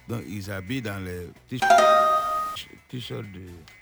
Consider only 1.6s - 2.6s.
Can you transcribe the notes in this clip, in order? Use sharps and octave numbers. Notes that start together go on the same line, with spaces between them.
G5
F5
D#5